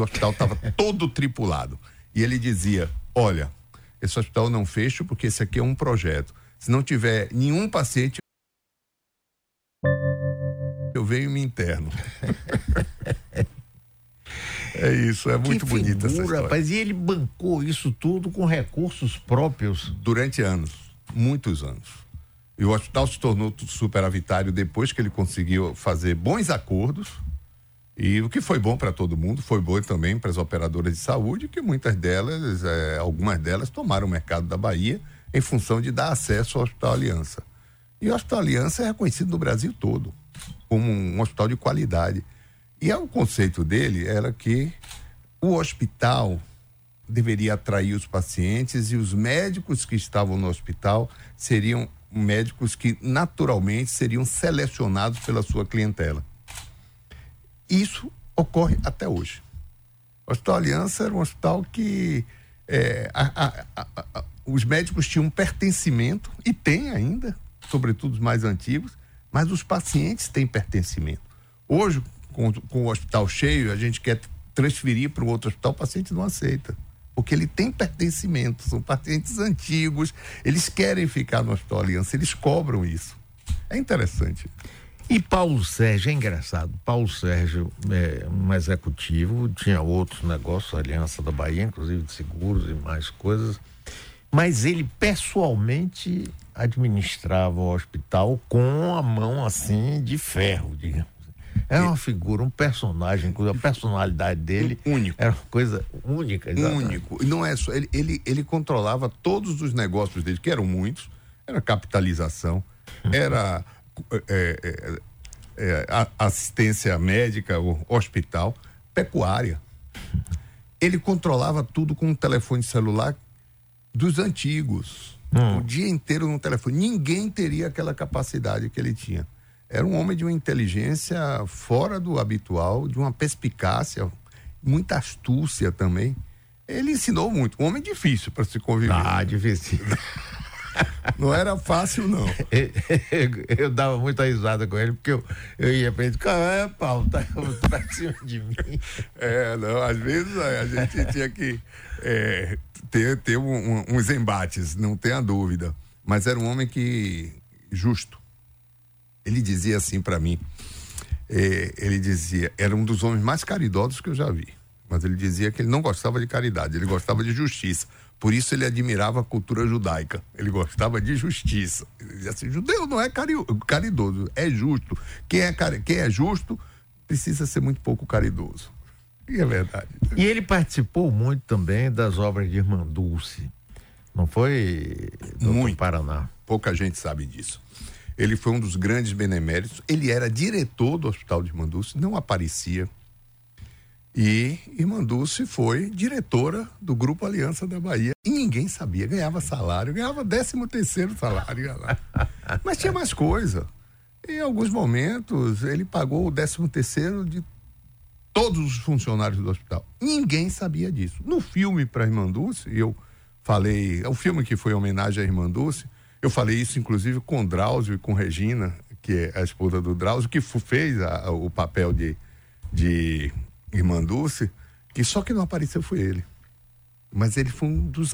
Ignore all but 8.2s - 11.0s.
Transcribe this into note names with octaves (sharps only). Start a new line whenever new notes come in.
F#2 C#3 C5 D5 A6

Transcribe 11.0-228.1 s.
eu venho e me interno. é isso, é muito bonita essa história. Rapaz, e ele bancou isso tudo com recursos próprios? Durante anos, muitos anos. E o hospital se tornou superavitário depois que ele conseguiu fazer bons acordos. E o que foi bom para todo mundo foi bom também para as operadoras de saúde, que muitas delas, é, algumas delas, tomaram o mercado da Bahia em função de dar acesso ao Hospital Aliança. E o Hospital Aliança é reconhecido no Brasil todo como um hospital de qualidade. E é o conceito dele era que o hospital deveria atrair os pacientes e os médicos que estavam no hospital seriam médicos que naturalmente seriam selecionados pela sua clientela. Isso ocorre até hoje. O Hospital Aliança era um hospital que é, a, a, a, os médicos tinham um pertencimento, e tem ainda, sobretudo os mais antigos, mas os pacientes têm pertencimento. Hoje, com, com o hospital cheio, a gente quer transferir para um outro hospital, o paciente não aceita porque ele tem pertencimento, são pacientes antigos, eles querem ficar no Hospital Aliança, eles cobram isso. É interessante. E Paulo Sérgio, é engraçado, Paulo Sérgio é um executivo, tinha outros negócios, Aliança da Bahia, inclusive de seguros e mais coisas, mas ele pessoalmente administrava o hospital com a mão assim de ferro, digamos. Era uma figura, um personagem, a personalidade dele único. era uma coisa única. Exatamente. Único. E não é só. Ele, ele, ele controlava todos os negócios dele, que eram muitos. Era capitalização, era é, é, é, assistência médica, hospital, pecuária. Ele controlava tudo com um telefone celular dos antigos. Hum. O dia inteiro no telefone. Ninguém teria aquela capacidade que ele tinha. Era um homem de uma inteligência fora do habitual, de uma perspicácia, muita astúcia também. Ele ensinou muito. Um homem difícil para se conviver. Ah, difícil. Não era fácil, não. eu, dava muita risada com ele, porque eu, eu ia pra ele, é, Paulo, tá pra cima de mim. É, não, às vezes a gente tinha que é, ter, ter um, uns embates, não tenha dúvida. Mas era um homem que justo. Ele dizia assim para mim, eh, ele dizia, era um dos homens mais caridosos que eu já vi, mas ele dizia que ele não gostava de caridade, ele gostava de justiça. Por isso ele admirava a cultura judaica. Ele gostava de justiça. Ele dizia assim: judeu não é cari caridoso, é justo. Quem é, quem é justo precisa ser muito pouco caridoso. E é verdade. E ele participou muito também das obras de Irmã Dulce. Não foi no Paraná? Pouca gente sabe disso. Ele foi um dos grandes beneméritos. Ele era diretor do Hospital de Irmanduce, não aparecia. E Irmanduce foi diretora do Grupo Aliança da Bahia. E ninguém sabia, ganhava salário, ganhava 13 terceiro salário. Mas tinha mais coisa. Em alguns momentos, ele pagou o 13 terceiro de todos os funcionários do hospital. Ninguém sabia disso. No filme para Irmanduce, eu falei, é o filme que foi homenagem a Irmanduce, eu falei isso, inclusive, com Drauzio e com Regina, que é a esposa do Drauzio, que fez a, a, o papel de, de Irmã Dulce, que só que não apareceu foi ele. Mas ele foi um dos